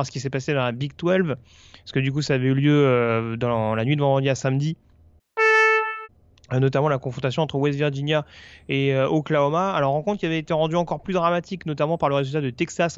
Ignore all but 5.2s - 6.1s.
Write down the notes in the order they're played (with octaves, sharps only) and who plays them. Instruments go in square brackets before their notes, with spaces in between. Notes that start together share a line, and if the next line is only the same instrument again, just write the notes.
[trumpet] A4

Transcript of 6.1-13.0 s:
Euh, notamment la confrontation entre West Virginia et euh, Oklahoma. Alors rencontre qui avait été rendue encore plus dramatique, notamment par le résultat de Texas